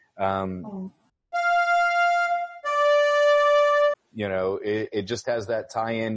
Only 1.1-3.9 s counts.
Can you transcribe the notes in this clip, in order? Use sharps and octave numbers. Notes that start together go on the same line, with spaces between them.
F5
D5